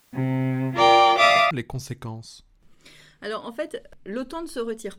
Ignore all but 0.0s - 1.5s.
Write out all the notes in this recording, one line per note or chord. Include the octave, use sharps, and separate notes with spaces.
C3
F4 A#4 D5 G5
D5 E5 F5 D6 D#6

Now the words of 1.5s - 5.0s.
les conséquences? Alors en fait, l'OTAN ne se retire